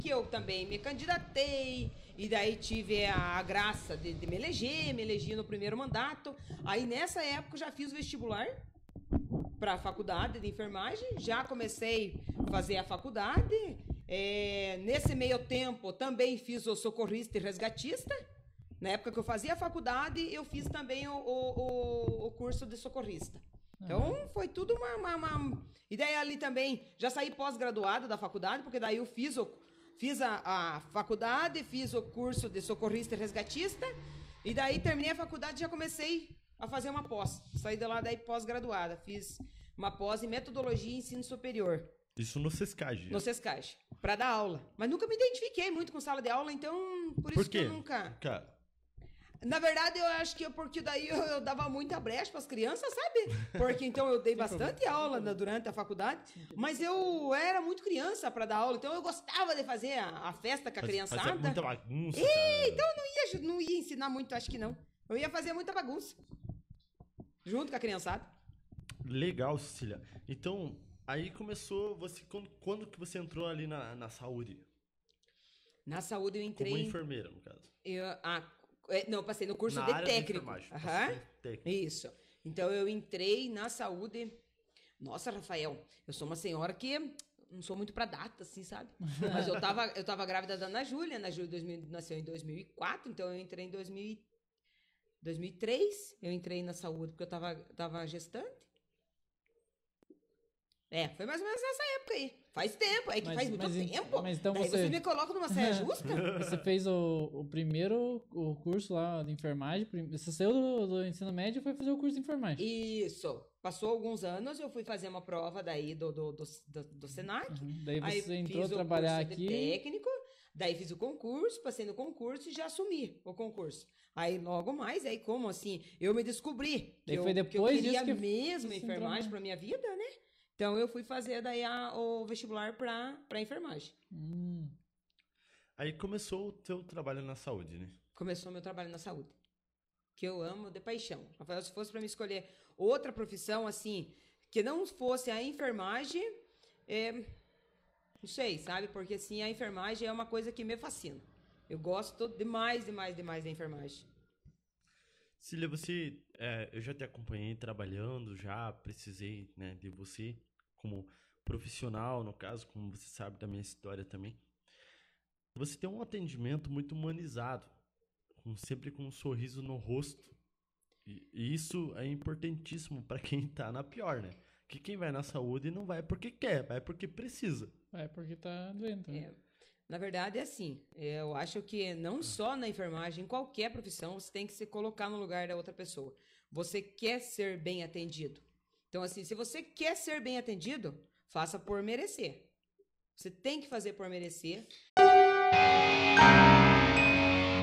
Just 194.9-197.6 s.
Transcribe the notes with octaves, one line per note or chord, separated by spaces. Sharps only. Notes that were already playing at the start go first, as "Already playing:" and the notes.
G4 F#5
F#2 G#4
C2 A#5 G6
D#7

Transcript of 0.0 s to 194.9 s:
que eu também me candidatei, e daí tive a graça de, de me eleger, me elegi no primeiro mandato. Aí, nessa época, já fiz o vestibular para a faculdade de enfermagem, já comecei a fazer a faculdade. É, nesse meio tempo, também fiz o socorrista e resgatista. Na época que eu fazia a faculdade, eu fiz também o, o, o- curso de socorrista. Então, foi tudo uma, uma, uma... Daí ali também, já saí pós-graduada da faculdade, porque daí eu fiz, o, fiz a, a faculdade, fiz o curso de socorrista e resgatista, e daí terminei a faculdade e já comecei a fazer uma pós. Saí de lá daí pós-graduada, fiz uma pós em metodologia e ensino superior, Isso no Sescage. no SESCAG, para dar aula. Mas nunca me identifiquei muito com sala de aula, então por isso Por que quê? eu nunca... Cara, Na verdade, eu acho que é porque daí eu, eu dava muita brecha para as crianças, sabe? Porque então eu dei bastante aula na- durante a faculdade, mas eu era muito criança para dar aula, então eu gostava de fazer a, a festa com a faz- criançada. fazia muita bagunça. Então eu não ia, não ia ensinar muito, acho que não. Eu ia fazer muita bagunça. Junto com a criançada. Legal, Cecília. Então, aí começou, você quando, quando que você entrou ali na, na saúde? Na saúde eu Como entrei. enfermeira, no caso. eu, ah, é, não, eu passei no curso na de área técnico. Aham. assistente técnico. Isso. Então eu entrei na saúde. Nossa, Rafael, eu sou uma senhora que não sou muito pra data, assim, sabe? Mas eu tava, eu tava grávida da Ana Júlia. Ana Júlia 2000 nasceu em 2004, então eu entrei em 2000, e- 2003. Eu entrei na saúde porque eu tava, tava gestante. É, foi mais ou menos nessa época aí. Faz tempo, é que Mas- faz muito mas tempo. mas então Daí você- você me coloca numa saia justa? Você fez o, o primeiro o curso lá de enfermagem. Você saiu do, do ensino médio e foi fazer o curso de enfermagem. Isso. Passou alguns anos, eu fui fazer uma prova daí do, do, do, do, do Senac. Uhum. Daí Aí você entrou a fiz o trabalhar aqui. técnico, daí fiz o concurso, passei no concurso e já assumi o concurso. Aí logo mais, aí como assim, eu me descobri que Daí eu, foi que eu depois queria disso que mesmo entrou enfermagem na- para minha vida, né? Então eu fui fazer daí a- o vestibular para enfermagem. Hum, Aí começou o teu trabalho na saúde, né? Começou meu trabalho na saúde, que eu amo de paixão. Rafael, se fosse para me escolher outra profissão assim, que não fosse a enfermagem, é, não sei, sabe? Porque assim, a enfermagem é uma coisa que me fascina. Eu gosto demais, demais, demais da enfermagem. Cília, você, é, eu já te acompanhei trabalhando, já precisei, né, de você como profissional, no caso, como você sabe da minha história também. Você tem um atendimento muito humanizado, com- sempre com um sorriso no rosto. E, e isso é importantíssimo para quem tá na pior, né? Que quem vai na saúde não vai porque quer, vai porque precisa. é porque tá doente. né? É, na verdade, é assim. Eu acho que não só na enfermagem, em qualquer profissão, você tem que se colocar no lugar da outra pessoa. Você quer ser bem atendido. Então, assim, se você quer ser bem atendido, faça por merecer. Você tem que fazer por merecer.